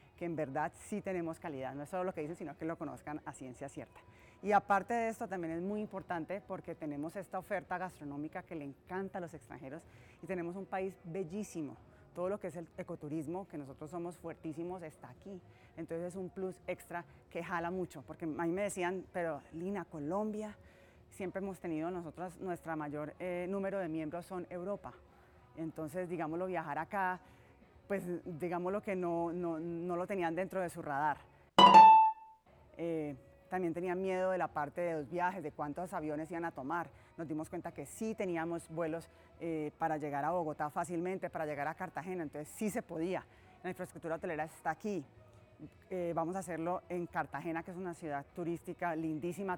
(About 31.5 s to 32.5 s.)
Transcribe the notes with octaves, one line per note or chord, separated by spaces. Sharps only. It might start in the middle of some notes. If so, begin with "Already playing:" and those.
B5
A#5
A5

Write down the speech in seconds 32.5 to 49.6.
Eh, también tenían miedo de la parte de los viajes, de cuántos aviones iban a tomar. Nos dimos cuenta que sí teníamos vuelos eh, para llegar a Bogotá fácilmente, para llegar a Cartagena, entonces sí se podía. La infraestructura hotelera está aquí. Eh, vamos a hacerlo en Cartagena, que es una ciudad turística lindísima.